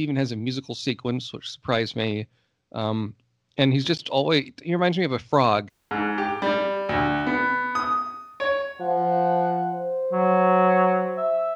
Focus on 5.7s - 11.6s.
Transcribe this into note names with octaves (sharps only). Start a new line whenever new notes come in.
G#2
G4
G3
D2
B3
D#6
C#5
F3 F#5
C5
F#3
E5